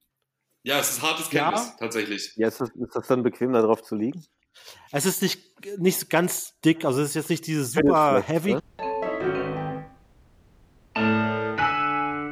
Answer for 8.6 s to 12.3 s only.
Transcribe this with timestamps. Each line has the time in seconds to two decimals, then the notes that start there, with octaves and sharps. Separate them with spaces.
8.79 C4 A4 C#5 A5
9.02 D#4 E4 C#5 E5
9.20 G#1 C#4 F#4 G6
9.35 D#3 C4 B4
9.56 G4
10.96 A2 A#4 D5 A5
11.58 D3 G#5 E6 F#6 B6